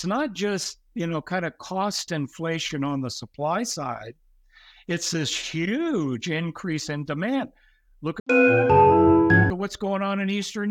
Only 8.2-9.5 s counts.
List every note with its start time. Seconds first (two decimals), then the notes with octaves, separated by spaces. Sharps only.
8.29 C4 B4 F5 D#7
8.47 A#2 G5
8.69 F#2 C#3 G#4 A5
8.87 E4
9.30 G#2 F3 C#4 F#5 G#6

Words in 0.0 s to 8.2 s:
not just, you know, kind of cost inflation on the supply side, it's this huge increase in demand. Look